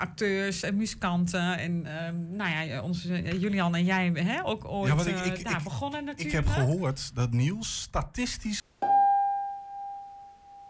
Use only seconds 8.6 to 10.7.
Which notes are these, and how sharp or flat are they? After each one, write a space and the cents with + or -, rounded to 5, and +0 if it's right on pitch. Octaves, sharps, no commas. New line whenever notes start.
G5 +35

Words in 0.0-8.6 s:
acteurs en muzikanten. En uh, nou ja, onze, Julian en jij hè, ook ooit ja, ik, ik, daar ik, begonnen natuurlijk. Ik heb gehoord dat Niels statistisch